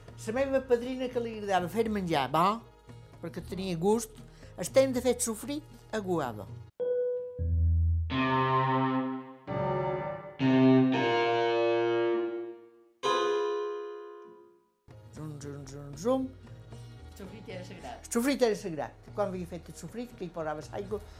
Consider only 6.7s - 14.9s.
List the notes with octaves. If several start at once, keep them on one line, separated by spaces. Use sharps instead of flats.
B4
E2
C3
G#1 C#2 F#3 G#4 D5
C3
F4 A#4
F4 G#4 B4 C5